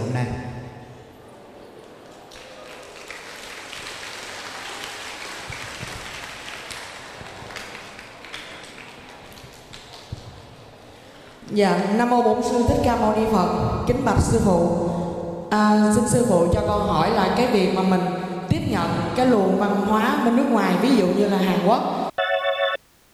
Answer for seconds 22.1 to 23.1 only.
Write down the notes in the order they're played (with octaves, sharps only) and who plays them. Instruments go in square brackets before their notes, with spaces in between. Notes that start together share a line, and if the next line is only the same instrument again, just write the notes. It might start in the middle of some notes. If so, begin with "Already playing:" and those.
[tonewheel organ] C#5 E5 F#5 A6